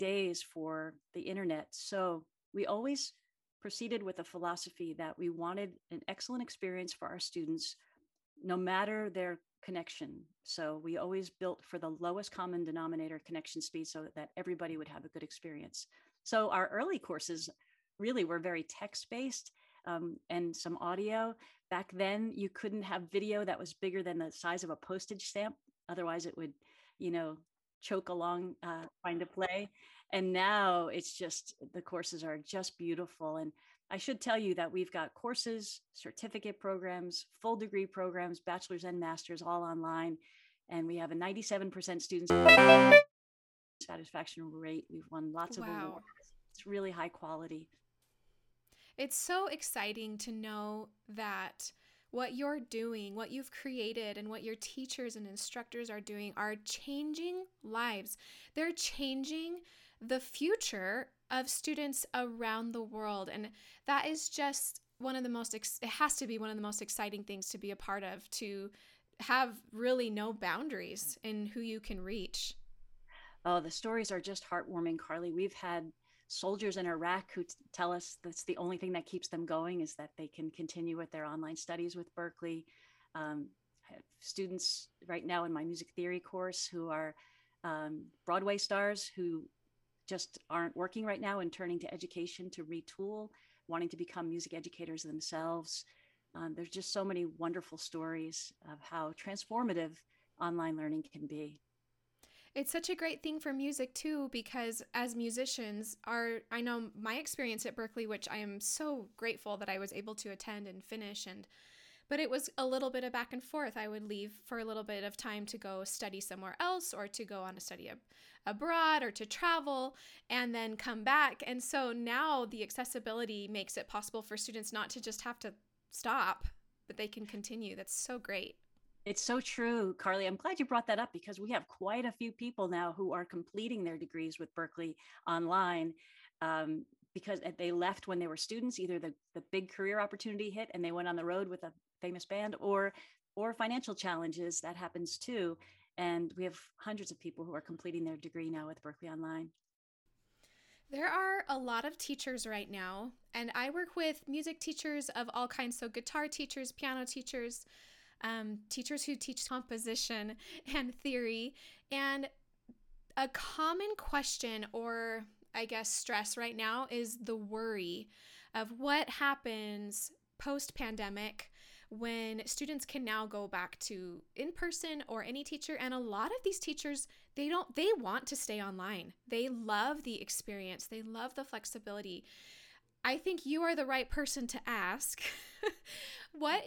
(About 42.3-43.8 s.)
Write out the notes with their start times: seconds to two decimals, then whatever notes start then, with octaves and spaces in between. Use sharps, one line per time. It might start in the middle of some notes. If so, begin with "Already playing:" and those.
Already playing: F2
42.46 E5
42.57 C3 G3 C4
42.69 E5
42.92 D5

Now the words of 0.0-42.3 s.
days for the internet. So we always proceeded with a philosophy that we wanted an excellent experience for our students, no matter their connection. So we always built for the lowest common denominator connection speed so that everybody would have a good experience. So our early courses really were very text based um, and some audio. Back then, you couldn't have video that was bigger than the size of a postage stamp. Otherwise, it would, you know, choke along uh, trying to play. And now it's just the courses are just beautiful. And I should tell you that we've got courses, certificate programs, full degree programs, bachelor's and master's all online. And we have a 97% student